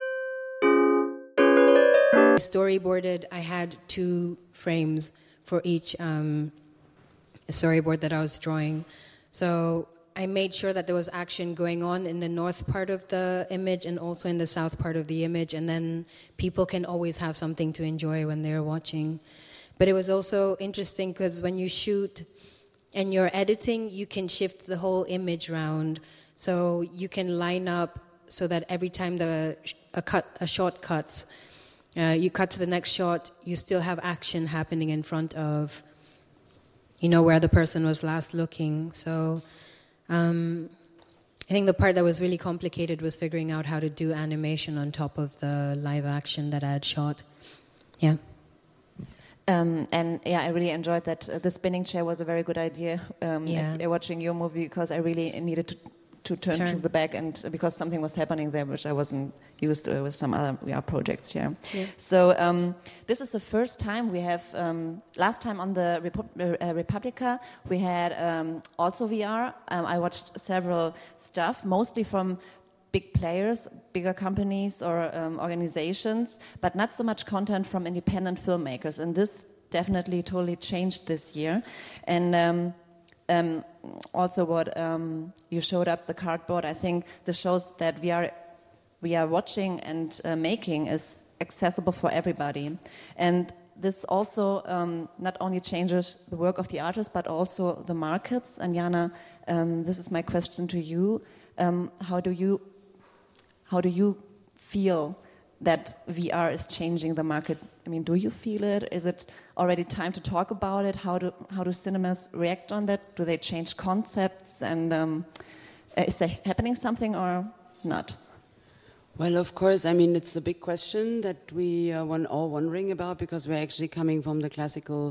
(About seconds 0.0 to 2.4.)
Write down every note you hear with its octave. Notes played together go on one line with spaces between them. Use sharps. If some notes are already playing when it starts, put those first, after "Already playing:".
Already playing: C5
C#4 F4 G#4
C#4 F4 G#4 B4 C#5
B4 C#5
C#5
C5 D5
C#5 D#5
A#3 D4 G4 B4 C#5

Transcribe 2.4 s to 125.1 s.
storyboarded, I had two frames for each um, storyboard that I was drawing. So I made sure that there was action going on in the north part of the image and also in the south part of the image, and then people can always have something to enjoy when they're watching. But it was also interesting because when you shoot and you're editing, you can shift the whole image around. So you can line up so that every time the a cut a shot cuts, uh, you cut to the next shot, you still have action happening in front of, you know, where the person was last looking. So um, I think the part that was really complicated was figuring out how to do animation on top of the live action that I had shot. Yeah. Um, and yeah, I really enjoyed that. Uh, the spinning chair was a very good idea. Um, yeah. At, watching your movie because I really needed to, to turn, turn, to the back and uh, because something was happening there which I wasn't used to with some other VR projects here. Yeah. So um, this is the first time we have. Um, last time on the Repu uh, re:publica we had um, also VR. Um, I watched several stuff, mostly from big players, bigger companies or um, organizations, but not so much content from independent filmmakers. And this definitely totally changed this year. And um, um, also, what um, you showed up the cardboard, I think this shows that we are we are watching and uh, making is accessible for everybody. And this also um, not only changes the work of the artist, but also the markets. And Jana, um, this is my question to you. Um, how do you how do you feel that VR is changing the market? I mean, do you feel it? Is it already time to talk about it? How do how do cinemas react on that? Do they change concepts? And um, is there happening something or not? Well, of course. I mean, it's a big question that we are one, all wondering about because we're actually coming from the classical